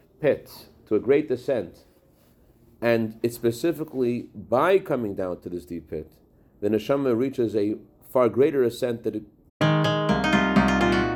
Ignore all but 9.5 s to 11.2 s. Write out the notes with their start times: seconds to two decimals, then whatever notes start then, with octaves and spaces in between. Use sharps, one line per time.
9.61 D#3 G#3
9.84 D#3 G#3
10.09 C2 A#3
10.24 D#4
10.33 C2 F4
10.56 C2 D#4
10.68 F4
10.80 A#2 F4
10.92 F#4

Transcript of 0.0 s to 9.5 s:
pit, to a great descent. And it's specifically by coming down to this deep pit, the neshama reaches a far greater ascent that it,